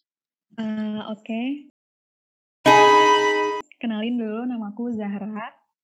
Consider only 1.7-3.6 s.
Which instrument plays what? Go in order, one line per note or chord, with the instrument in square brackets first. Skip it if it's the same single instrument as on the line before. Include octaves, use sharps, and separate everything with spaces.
[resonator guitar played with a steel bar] D#4 G#4 [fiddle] B5